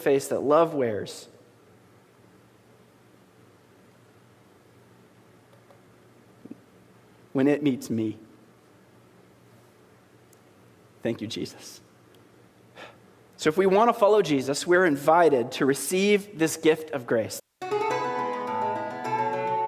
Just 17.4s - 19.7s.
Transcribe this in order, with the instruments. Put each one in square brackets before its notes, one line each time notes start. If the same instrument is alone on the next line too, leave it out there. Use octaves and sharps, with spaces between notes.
[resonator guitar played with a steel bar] F#4
G#4
A4
E4 B4
B3
G#3
B3
A2
G#3
E4
B3
B2 A4
F#3
F#3
F#3